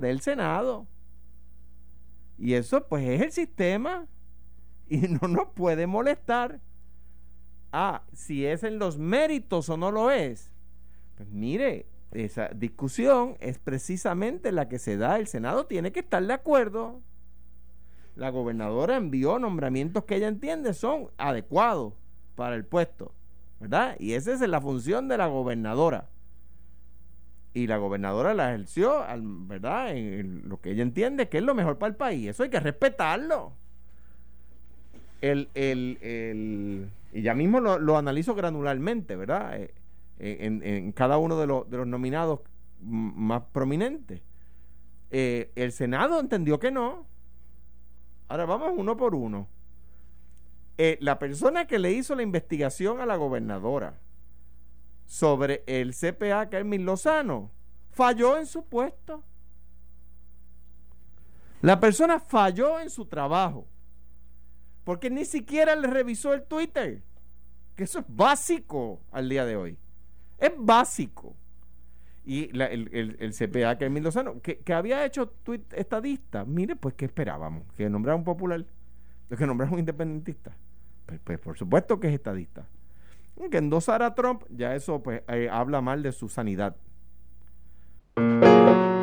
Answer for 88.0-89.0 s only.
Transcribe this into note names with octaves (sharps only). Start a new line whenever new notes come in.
A#2
F#3 A#3 F4 G#4
F#3